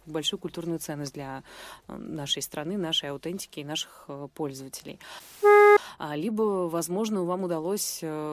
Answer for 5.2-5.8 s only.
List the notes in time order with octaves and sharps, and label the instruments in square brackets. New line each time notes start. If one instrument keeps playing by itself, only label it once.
[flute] G#4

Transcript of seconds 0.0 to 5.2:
большую культурную ценность для нашей страны, нашей аутентики и наших пользователей.